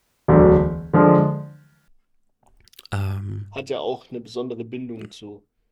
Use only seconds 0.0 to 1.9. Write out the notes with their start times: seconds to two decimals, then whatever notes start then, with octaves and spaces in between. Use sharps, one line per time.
0.28 E1 D2 D3 F#3
0.93 D3 F3 G#3